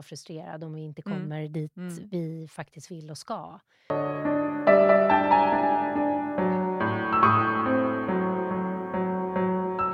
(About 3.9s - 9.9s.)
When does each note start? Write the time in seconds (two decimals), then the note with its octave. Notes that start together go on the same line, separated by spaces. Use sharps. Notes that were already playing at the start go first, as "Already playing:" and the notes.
Already playing: D3 C#5 D#5
4.25 D4
4.67 G3 D5 E5
4.89 D5 E5
5.10 D4 G5 A5
5.31 G#5 A#5
5.52 D4
5.95 D4
6.38 F#3
6.80 A2
7.13 E6
7.23 A2 C#6 D#6
7.66 C4
8.08 F#3
8.51 F#3
8.94 F#3
9.36 F#3
9.79 E6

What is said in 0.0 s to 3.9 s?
frustrerad om vi inte mm. kommer mm. dit mm. vi faktiskt vill och ska.